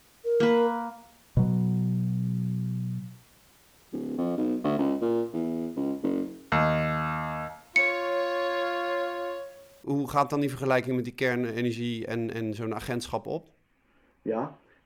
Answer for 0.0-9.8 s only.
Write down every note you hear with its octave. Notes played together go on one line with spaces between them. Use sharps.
A#4
A#3 B4
B2 F#3
D1
F2
B1
D2
C#2
A#2
E2
C#2
F#1
D#2
F4 C#5 C#7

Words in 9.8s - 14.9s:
hoe gaat dan die vergelijking met die kernenergie en, en zo'n agentschap op? Ja,